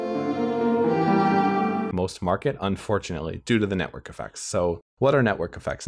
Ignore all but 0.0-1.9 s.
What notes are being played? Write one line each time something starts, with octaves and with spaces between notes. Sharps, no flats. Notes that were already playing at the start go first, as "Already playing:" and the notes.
Already playing: A3 C4 F4
D3
A#3
A#3
E3 G4
G3
D3
A3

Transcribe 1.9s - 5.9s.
most market, unfortunately, due to the network effects. So, what are network effects?